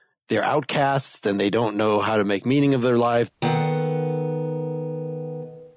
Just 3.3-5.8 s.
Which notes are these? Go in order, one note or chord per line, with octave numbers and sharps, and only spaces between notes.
D#3 B3 A4 F#5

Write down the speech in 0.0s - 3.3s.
they're outcasts and they don't know how to make meaning of their life.